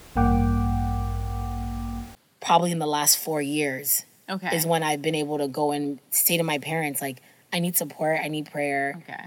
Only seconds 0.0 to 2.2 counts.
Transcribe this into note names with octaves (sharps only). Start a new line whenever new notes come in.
A1 G2 A#3 F#5 G5 D6